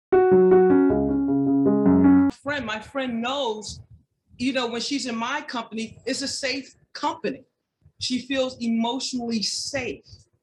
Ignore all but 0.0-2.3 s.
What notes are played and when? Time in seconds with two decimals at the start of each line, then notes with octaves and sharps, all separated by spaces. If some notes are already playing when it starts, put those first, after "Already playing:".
0.12 F#4
0.31 F#3
0.51 F#4
0.70 C#4
0.90 C#2
1.09 C#4
1.28 C#3
1.46 C#3
1.66 G#3
1.86 F#2
2.04 C#4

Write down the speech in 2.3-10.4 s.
friend, my friend knows, you know, when she's in my company, it's a safe company. She feels emotionally safe.